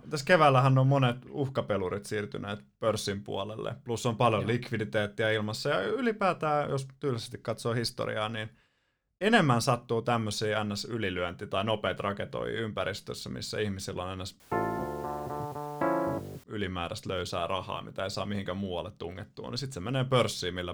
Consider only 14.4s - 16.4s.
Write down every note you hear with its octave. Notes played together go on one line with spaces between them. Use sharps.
A1 F4 A4
D2
D3
D3
D3
F3 C#4 E4
G1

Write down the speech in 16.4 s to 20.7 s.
ylimääräistä löysää rahaa, mitä ei saa mihinkään muualle tungettua, niin sitten se menee pörssiin, millä